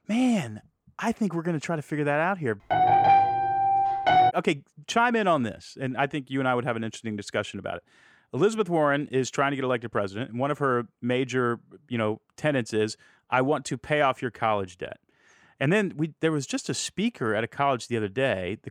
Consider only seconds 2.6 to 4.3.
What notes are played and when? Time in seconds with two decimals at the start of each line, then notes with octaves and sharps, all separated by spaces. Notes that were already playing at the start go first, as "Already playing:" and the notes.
2.71 F#5
2.87 G5
3.04 G5
4.07 F#5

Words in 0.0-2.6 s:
Man, I think we're going to try to figure that out here.